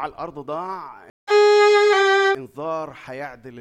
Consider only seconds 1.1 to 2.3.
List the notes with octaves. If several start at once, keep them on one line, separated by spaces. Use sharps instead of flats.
G#4
G4